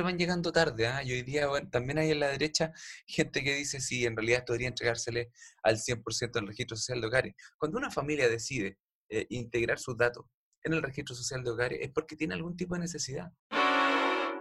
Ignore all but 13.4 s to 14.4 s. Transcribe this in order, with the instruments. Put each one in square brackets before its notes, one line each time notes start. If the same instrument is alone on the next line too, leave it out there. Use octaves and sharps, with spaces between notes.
[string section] C#4 D4 E4 F#4 A#4 C5